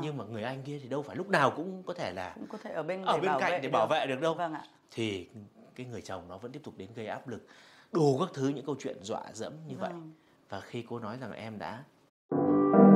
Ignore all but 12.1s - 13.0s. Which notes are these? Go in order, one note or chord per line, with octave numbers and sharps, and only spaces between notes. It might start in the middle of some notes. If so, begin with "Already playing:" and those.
G1 G4
D#3 G3 B3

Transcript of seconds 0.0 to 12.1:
nhưng mà người anh kia thì đâu phải lúc nào cũng có thể là cũng có thể ở bên ở bên cạnh để được. bảo vệ được đâu vâng ạ. thì cái người chồng nó vẫn tiếp tục đến gây áp lực đủ các thứ những câu chuyện dọa dẫm như vâng. vậy và khi cô nói rằng em đã